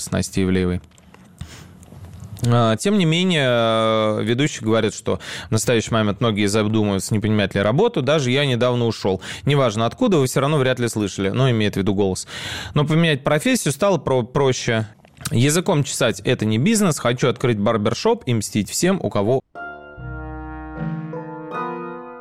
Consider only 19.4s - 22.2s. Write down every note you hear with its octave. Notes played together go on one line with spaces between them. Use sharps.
D2 F5
B1 D#3
D3 E3 A3
B4 A5
F3 B3 F4 A#4 D#6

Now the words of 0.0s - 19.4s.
с Настей Ивлеевой. А, тем не менее, э, ведущий говорит, что в настоящий момент многие задумываются, не понимают ли работу. Даже я недавно ушел. Неважно откуда, вы все равно вряд ли слышали. Ну, имеет в виду голос. Но поменять профессию стало про проще. Языком чесать– это не бизнес. Хочу открыть барбершоп и мстить всем, у кого